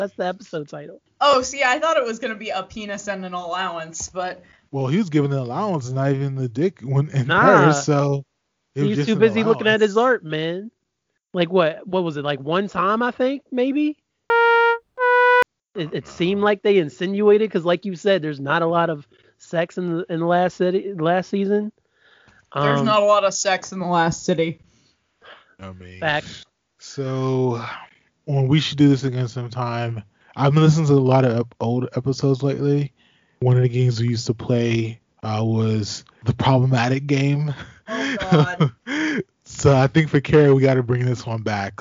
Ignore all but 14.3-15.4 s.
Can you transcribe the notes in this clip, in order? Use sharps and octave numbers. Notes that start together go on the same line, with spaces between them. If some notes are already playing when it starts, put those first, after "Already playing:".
Already playing: A#4
B4